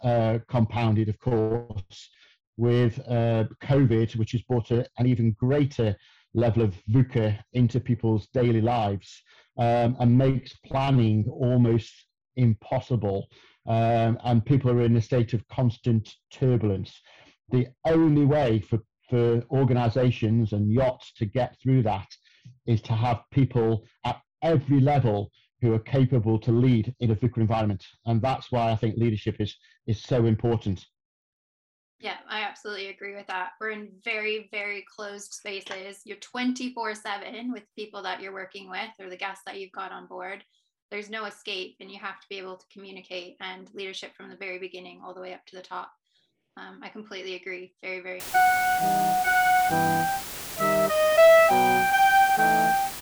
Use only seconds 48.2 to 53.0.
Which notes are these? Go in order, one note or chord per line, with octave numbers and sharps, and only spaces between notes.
F#5
E3 G3 D#4 F#5
F#5
G2 E3 B3 G5
D#3 G3 D#4 E5
D#5
E5
B2 F#3 B3 G5
G5
E3 A3 D#4 G5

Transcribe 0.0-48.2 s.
uh, compounded, of course, with uh, COVID, which has brought a, an even greater level of VUCA into people's daily lives um, and makes planning almost impossible. Um, and people are in a state of constant turbulence. The only way for, for organizations and yachts to get through that is to have people at every level who are capable to lead in a VUCA environment. And that's why I think leadership is, is so important. Yeah, I absolutely agree with that. We're in very, very closed spaces. You're 24 7 with people that you're working with or the guests that you've got on board. There's no escape, and you have to be able to communicate and leadership from the very beginning all the way up to the top. Um, I completely agree. Very, very